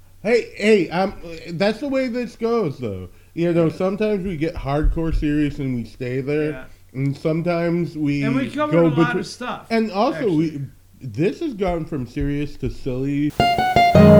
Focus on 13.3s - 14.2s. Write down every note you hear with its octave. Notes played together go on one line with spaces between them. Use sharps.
F5
F#5
F5
F#2 D#3 G#3 D#5